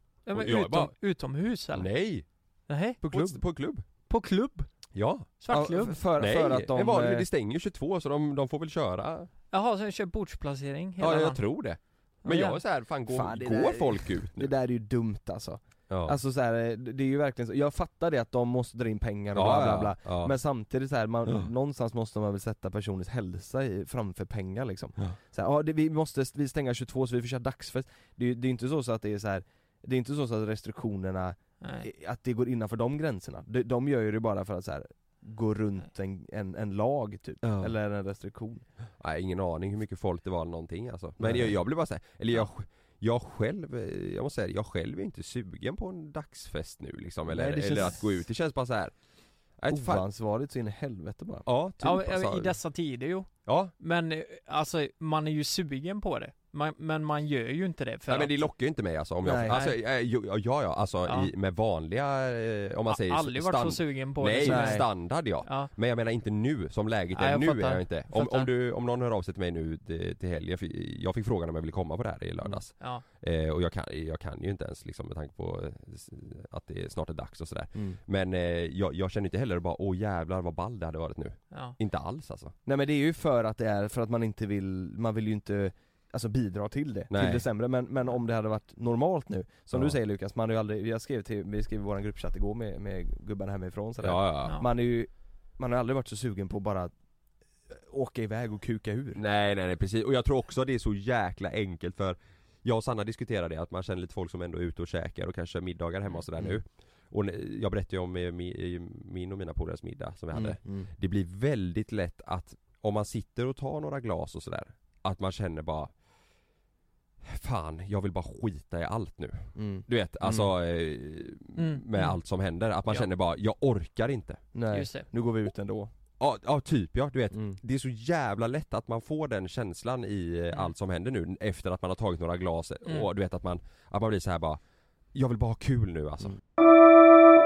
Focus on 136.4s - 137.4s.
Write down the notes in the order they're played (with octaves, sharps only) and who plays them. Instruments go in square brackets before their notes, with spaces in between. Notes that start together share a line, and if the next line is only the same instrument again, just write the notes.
[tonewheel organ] E4 D5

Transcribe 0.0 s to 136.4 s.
ja, men och jag utom, bara- utomhus eller? Nej! Nej. På På, klubb? på klubb? På klubb? Ja! Svartklubb? Ja, för, Nej, för att de... vanlig, eh, det stänger ju 22 så de, de får väl köra Jaha, så jag kör bordsplacering hela Ja jag dagen. tror det Men Ja, jag ja. är så här, fan går, Fan, det går där- folk ut Det nu? där är ju dumt alltså Ja. Alltså så här, eh, det är ju verkligen så, jag fattar det att de måste dra in pengar och Ja, bla bla bla ja. Men samtidigt så här, man, Ja. någonstans måste man väl sätta personens hälsa i, framför pengar liksom Ja. så här, ja, det, vi måste, vi stänger 22 så vi får köra dagsfest Det är ju det inte så, så att det är så här. Det är inte så, så att restriktionerna, Nej. att det går innanför de gränserna de, de gör ju det bara för att så här, gå runt en, en, en lag typ, Ja. eller en restriktion Nej ingen aning hur mycket folk det var eller någonting alltså Men jag, jag blev bara såhär, eller jag, jag själv, eh, jag måste säga jag själv är inte sugen på en dagsfest nu liksom Eller, Nej, eller känns- att gå ut, det känns bara så här. Oansvarigt så in i helvete bara ja typ Ja, alltså. i dessa tider ju. Ja, Men eh, alltså, man är ju sugen på det. Man, men man gör ju inte det för Nej, men att det lockar ju inte mig alltså om Nej. jag, alltså, eh, ja ja alltså Ja. I, med vanliga, eh, om man jag säger aldrig varit så sugen på Nej, det. Nej. standard ja. Ja. Men jag menar inte nu, som läget Nej, är nu fattar. är jag inte om, om, du, om någon hör av sig till mig nu till, till helgen, jag fick frågan om jag ville komma på det här i lördags Ja. eh, Och jag kan, jag kan ju inte ens liksom med tanke på att det är snart är dags och sådär mm. Men eh, jag, jag känner inte heller bara åh jävlar vad ball det hade varit nu ja. Inte alls alltså Nej men det är ju för att det är, för att man inte vill, man vill ju inte Alltså bidra till det, Nej. till det sämre, men, men om det hade varit normalt nu Som Ja. du säger Lukas, man har ju aldrig, jag skrev till, vi skrev i våran gruppchatt igår med, med gubbarna hemifrån sådär Ja ja, Ja. Man är ju, man har aldrig varit så sugen på att bara åka iväg och kuka ur Nej nej nej precis, och jag tror också det är så jäkla enkelt för Jag och Sanna diskuterade det, att man känner lite folk som ändå är ute och käkar och kanske middagar hemma och sådär Mm. nu Och jag berättade ju om eh, mi- min och mina polares middag som vi hade Mm, mm. Det blir väldigt lätt att om man sitter och tar några glas och sådär Att man känner bara Fan, jag vill bara skita i allt nu Mm. Du vet, alltså eh, Mm, med mm. allt som händer, att man Ja. känner bara, jag orkar inte Nej, Just det. nu går vi ut ändå Ja, ja typ ja, du vet Mm. Det är så jävla lätt att man får den känslan i eh, Mm. allt som händer nu efter att man har tagit några glas Mm. och du vet att man, att man blir så här bara Jag vill bara ha kul nu alltså Mm.